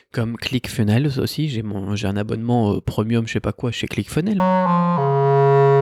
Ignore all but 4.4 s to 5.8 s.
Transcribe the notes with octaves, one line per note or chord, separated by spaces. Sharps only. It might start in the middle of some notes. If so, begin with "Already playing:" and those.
Already playing: F#3
F3
C#3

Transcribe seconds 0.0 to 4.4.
comme ClickFunnels aussi. J'ai mon un abonnement euh, premium, je sais pas quoi, chez ClickFunnels.